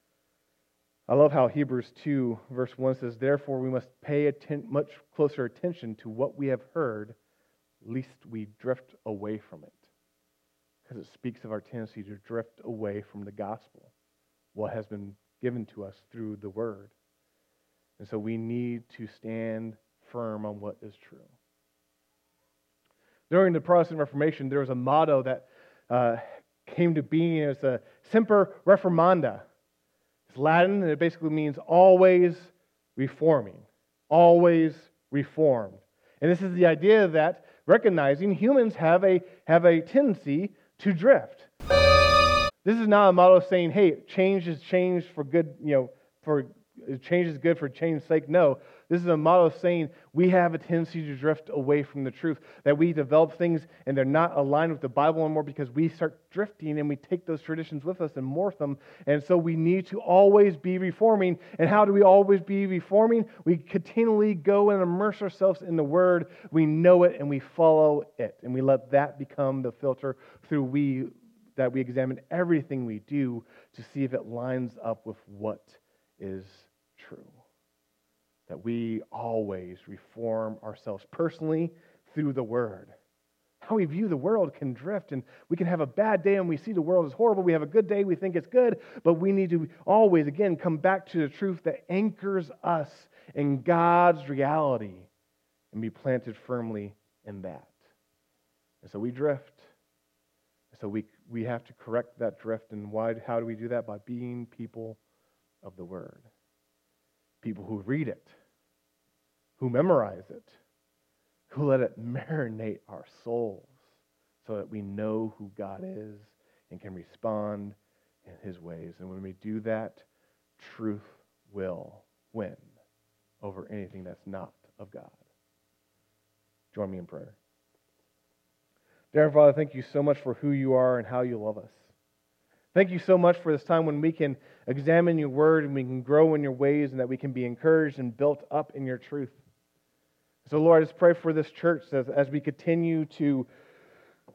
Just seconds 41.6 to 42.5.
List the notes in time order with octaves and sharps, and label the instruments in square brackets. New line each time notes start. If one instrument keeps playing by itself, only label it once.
[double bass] E2 [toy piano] C#5 [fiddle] D5 [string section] D#6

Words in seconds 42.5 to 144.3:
This is not a model saying, hey, change is changed for good, you know, for change is good for change's sake. No, this is a model of saying we have a tendency to drift away from the truth, that we develop things and they're not aligned with the Bible anymore because we start drifting and we take those traditions with us and morph them. And so we need to always be reforming. And how do we always be reforming? We continually go and immerse ourselves in the Word. We know it and we follow it. And we let that become the filter through we that we examine everything we do to see if it lines up with what is true that we always reform ourselves personally through the Word. How we view the world can drift, and we can have a bad day and we see the world as horrible. We have a good day, we think it's good, but we need to always, again, come back to the truth that anchors us in God's reality and be planted firmly in that. And so we drift. So we, we have to correct that drift. And why, how do we do that? By being people of the Word people who read it, who memorize it, who let it marinate our souls so that we know who God is and can respond in his ways. And when we do that, truth will win over anything that's not of God. Join me in prayer. Dear Father, thank you so much for who you are and how you love us. Thank you so much for this time when we can examine your word and we can grow in your ways and that we can be encouraged and built up in your truth. So, Lord, I just pray for this church as, as we continue to